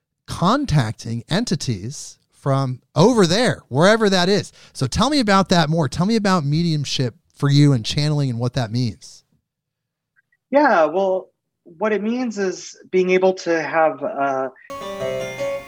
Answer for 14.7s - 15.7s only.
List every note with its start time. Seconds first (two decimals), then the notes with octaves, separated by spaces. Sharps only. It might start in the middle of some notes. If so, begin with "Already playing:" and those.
Already playing: C#4
14.81 G3
15.00 C3
15.20 F4
15.38 C#4